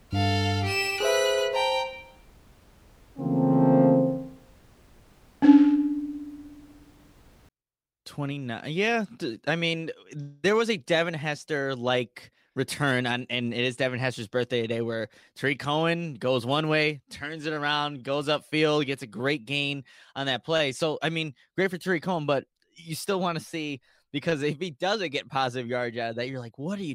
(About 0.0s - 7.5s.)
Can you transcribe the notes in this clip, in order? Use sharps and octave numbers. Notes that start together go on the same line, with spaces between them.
G2 A4 F5
G4 E7
G#4 B4 C5 E5 F#6
C5 G5 A5 A#5
C#3 E3 F3 A3 A#3 C4
C#4 D4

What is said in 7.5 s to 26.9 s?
29 yeah i mean there was a devin hester like return on and it is devin hester's birthday today where Tarik Cohen goes one way turns it around goes upfield gets a great gain on that play so i mean great for Tarik Cohen but you still want to see because if he doesn't get positive yards out of that you're like what are you